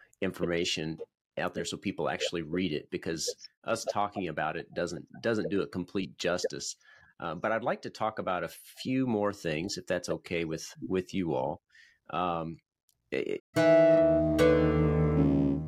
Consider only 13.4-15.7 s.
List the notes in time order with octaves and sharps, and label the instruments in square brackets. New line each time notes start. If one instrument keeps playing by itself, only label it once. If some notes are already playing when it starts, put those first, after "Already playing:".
[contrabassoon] D#3 [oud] E3 [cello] E5
[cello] D#2
[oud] D3 B4 C#5
[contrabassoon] C#2